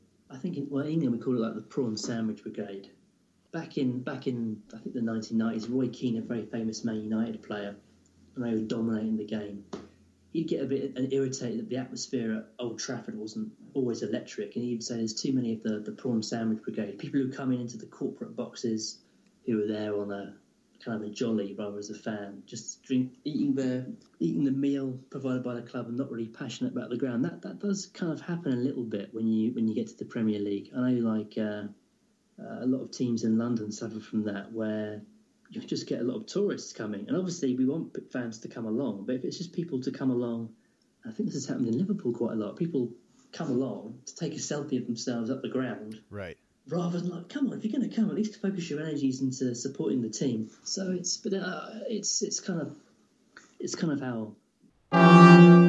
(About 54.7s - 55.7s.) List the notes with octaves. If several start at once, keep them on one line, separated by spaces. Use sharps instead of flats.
E3 F3 C#4 G4